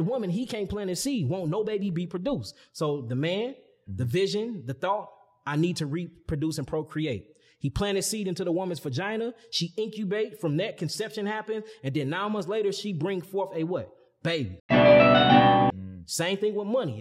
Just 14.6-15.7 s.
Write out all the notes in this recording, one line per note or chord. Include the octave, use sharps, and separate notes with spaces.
C#2 B2 G3 D4 E5
D5
E5
F#5
C#2 B2 G3 D4 G5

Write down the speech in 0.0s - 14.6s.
woman, he can't plant his seed. Won't no baby be produced. So the man, the vision, the thought, I need to reproduce and procreate. He planted seed into the woman's vagina. She incubate. From that, conception happens. And then nine months later, she bring forth a what? baby.